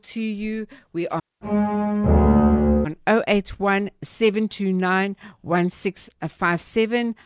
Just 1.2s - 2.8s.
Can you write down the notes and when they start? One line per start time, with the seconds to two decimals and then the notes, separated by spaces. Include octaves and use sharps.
1.42 G#3
2.09 D2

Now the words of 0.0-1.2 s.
to you. We are